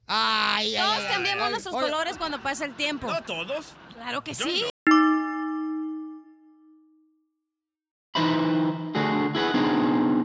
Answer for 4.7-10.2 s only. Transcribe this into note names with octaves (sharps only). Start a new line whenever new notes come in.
D#4 D6
E3 D#4 B4 C5 E5 B5
D3 A3 D4 F#4 G#4
E4 G#4 B4 F#5
B3 D4 D#4 G#4 C5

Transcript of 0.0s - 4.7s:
Ay, ay, Todos ay, cambiamos ay, nuestros oye. colores cuando pasa el tiempo. No todos. Claro que Yo sí.